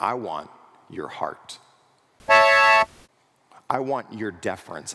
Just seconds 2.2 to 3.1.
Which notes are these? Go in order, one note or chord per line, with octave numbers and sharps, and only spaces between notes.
C#5 E5 A5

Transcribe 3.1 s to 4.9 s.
I want your deference.